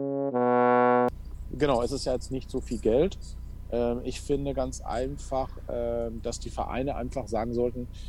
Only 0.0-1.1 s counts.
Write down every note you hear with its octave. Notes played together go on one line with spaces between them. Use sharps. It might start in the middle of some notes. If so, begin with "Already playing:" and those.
Already playing: C#3
B2